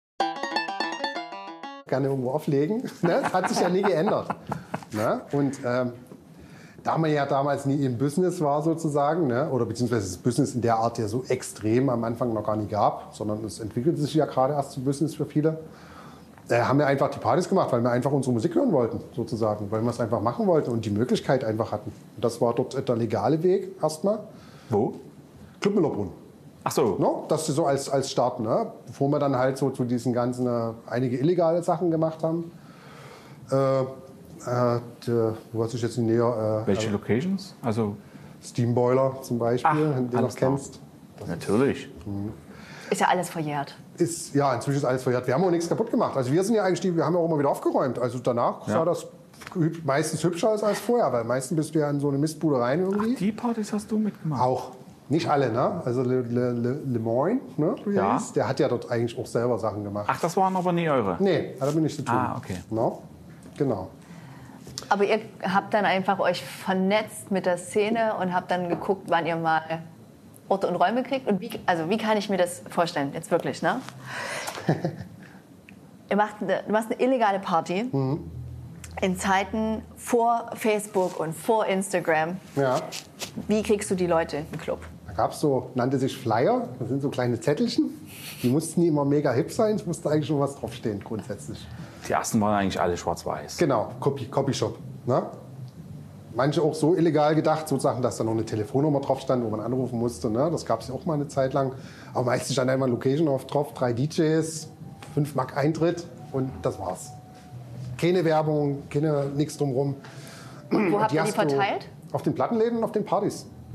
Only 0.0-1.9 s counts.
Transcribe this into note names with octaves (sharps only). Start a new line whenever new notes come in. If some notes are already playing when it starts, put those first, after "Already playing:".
E3 G5
C#4
A#5
E3 A5
G3 G5
E3 A5
A#5
C#4 A5
E3 F5
G3
E3
C#4